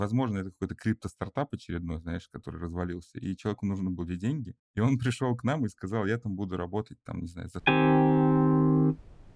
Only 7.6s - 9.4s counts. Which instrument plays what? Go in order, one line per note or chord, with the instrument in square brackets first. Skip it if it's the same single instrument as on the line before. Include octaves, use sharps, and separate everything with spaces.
[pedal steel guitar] D#3 C4 G4 G#5